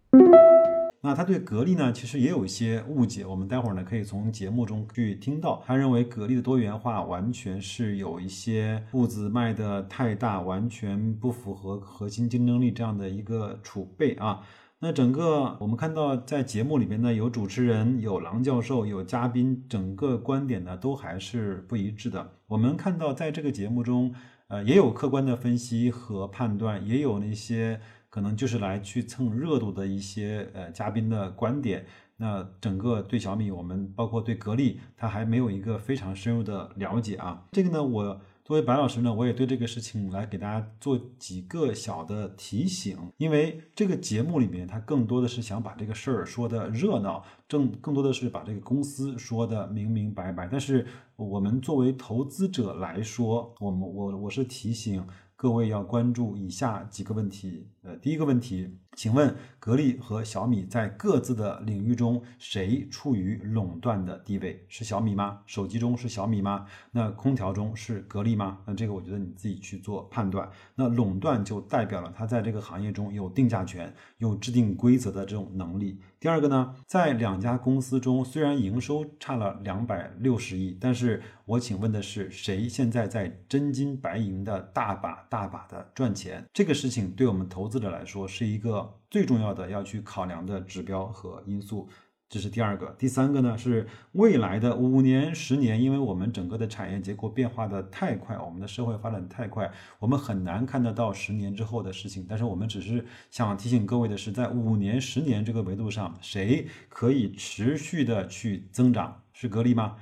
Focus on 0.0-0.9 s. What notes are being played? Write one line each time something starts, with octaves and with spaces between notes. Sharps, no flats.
C4
F#4
F4
E5